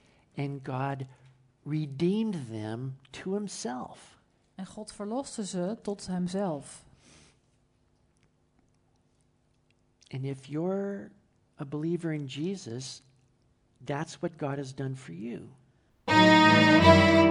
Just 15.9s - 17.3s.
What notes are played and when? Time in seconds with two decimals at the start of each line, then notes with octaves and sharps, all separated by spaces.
16.09 A2 F#3 D#4
16.44 A2 E3 G3
16.80 F#2 D#3 G3 E4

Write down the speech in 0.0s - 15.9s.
And God redeemed them to himself. En God verloste ze tot hemzelf. And if you're a believer in Jesus, that's what God has done for you.